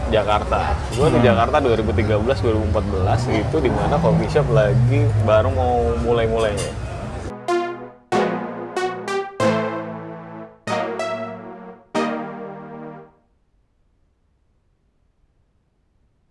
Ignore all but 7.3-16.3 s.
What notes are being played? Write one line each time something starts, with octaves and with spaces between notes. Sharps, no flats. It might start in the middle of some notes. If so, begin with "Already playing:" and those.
Already playing: B2 G#3 B3
F4
A#2 F3 G#3 B3 F#4
F#4
G4
A2 E3 A3 C5
A2 F#3 A#3 D#5
E5
D#3 G3 A#3 D#5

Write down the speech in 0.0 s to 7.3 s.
Jakarta. Gue di Jakarta 2013-2014 itu di mana coffee shop lagi baru mau mulai-mulainya.